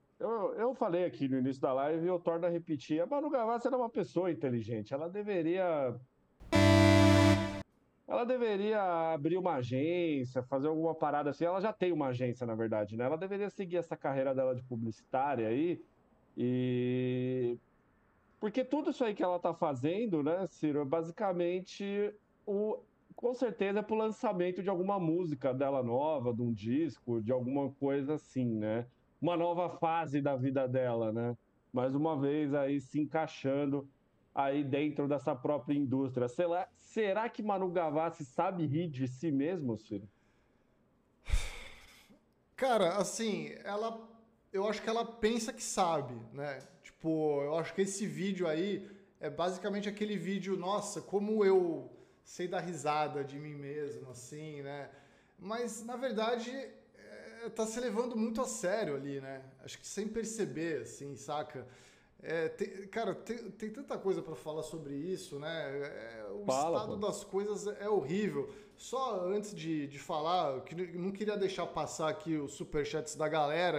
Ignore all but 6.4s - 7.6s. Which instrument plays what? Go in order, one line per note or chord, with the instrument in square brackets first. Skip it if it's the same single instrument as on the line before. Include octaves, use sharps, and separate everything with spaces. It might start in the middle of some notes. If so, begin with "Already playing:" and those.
[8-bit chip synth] G2 D4 E4